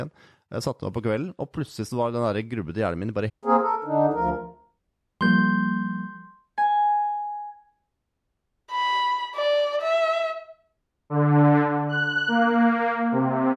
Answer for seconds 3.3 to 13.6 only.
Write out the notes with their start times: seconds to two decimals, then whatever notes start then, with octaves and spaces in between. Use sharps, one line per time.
3.45 A#3 C4 G#4 A#4
3.61 A4 A#4
3.84 D3 D4 D#4
4.13 D2 F3 A#4
5.21 F3 G3 A#3 C6 G6
6.58 G#5
8.71 B5
9.35 D5
9.81 E5
11.10 D3
11.88 F#6
12.28 A#3
13.12 C3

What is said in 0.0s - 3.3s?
igjen. Jeg satte meg på kvelden, og plutselig så var den der grubbete hjernen min bare